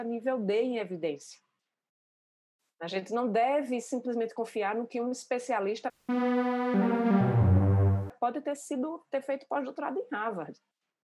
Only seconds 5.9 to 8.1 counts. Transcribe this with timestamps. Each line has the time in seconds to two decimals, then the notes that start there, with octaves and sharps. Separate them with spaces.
6.09 B3
6.74 G3
6.81 A#3
7.04 A#3
7.11 G3
7.21 B2
7.31 A#2
7.41 F#2
7.55 G2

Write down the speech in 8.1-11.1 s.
pode ter sido ter feito pós-doutorado em Harvard.